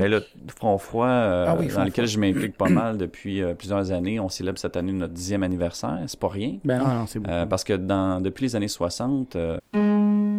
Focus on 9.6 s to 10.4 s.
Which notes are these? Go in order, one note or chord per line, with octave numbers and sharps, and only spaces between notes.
G#3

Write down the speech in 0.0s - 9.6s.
Mais là, Front Froid, euh, ah dans lequel je m'implique pas mal depuis euh, plusieurs années. On célèbre cette année notre dixième anniversaire. C'est pas rien. Ben non, c'est Parce que dans, depuis les années 60,